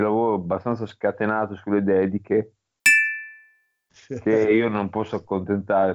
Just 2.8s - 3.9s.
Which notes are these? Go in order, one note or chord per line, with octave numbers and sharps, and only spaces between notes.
A6 D7 E7